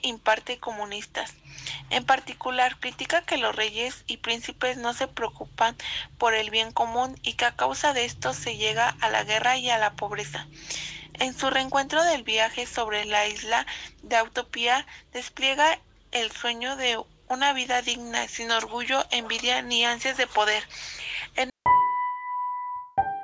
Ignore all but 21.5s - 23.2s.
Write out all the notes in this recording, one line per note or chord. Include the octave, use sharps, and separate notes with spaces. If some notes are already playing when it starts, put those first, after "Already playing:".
B5
G5